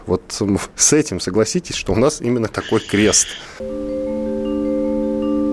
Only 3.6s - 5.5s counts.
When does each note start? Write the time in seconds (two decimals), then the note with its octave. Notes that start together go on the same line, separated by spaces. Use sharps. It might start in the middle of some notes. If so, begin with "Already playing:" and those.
Already playing: A3 G4 C5
3.69 D4
3.89 C5
4.07 A3
4.26 G4
4.45 D4
4.65 C5
4.85 A3
5.03 G4
5.22 D4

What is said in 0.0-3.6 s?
Вот с этим согласитесь, что у нас именно такой крест.